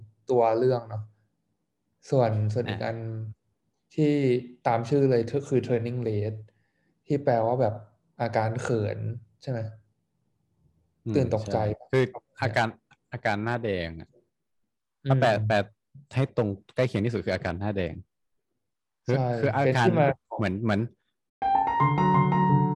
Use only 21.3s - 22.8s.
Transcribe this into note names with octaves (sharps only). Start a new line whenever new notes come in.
G5
A5
A#5
D3 C6
F#3 A#5
D3 C6
F#3 A#5
D3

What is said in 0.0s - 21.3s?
ตัวเรื่องเนาะส่วนส่วนอีอะกอันที่ ตามชื่อเลยคือ turning red ที่แปลว่าแบบอาการเขินใช่ไหมอืมตื่นตกใจใช่คืออาการอาการหน้าแดงอะถ้าแปลอืมแปลให้ตรงใกล้เคียงที่สุดคืออาการหน้าแดงคือใช่คืออาเป็นการที่มาของเหมือนเหมือน